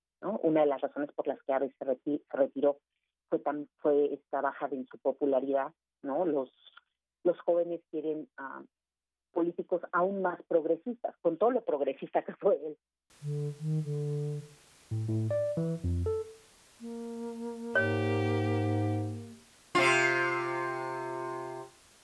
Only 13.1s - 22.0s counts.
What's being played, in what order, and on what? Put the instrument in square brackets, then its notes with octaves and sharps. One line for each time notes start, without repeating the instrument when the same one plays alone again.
[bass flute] D3
D#3
D3
[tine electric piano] A2
A2
D5
E3
F2
A4
[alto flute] A#3
[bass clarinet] G#2 [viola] G4 [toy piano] C#5
[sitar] C3 F4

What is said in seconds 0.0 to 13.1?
¿no? Una de las razones por las que Abe se retiró fue tan fue esta baja en su popularidad no los los jóvenes quieren a políticos aún más progresistas con todo lo progresista que fue él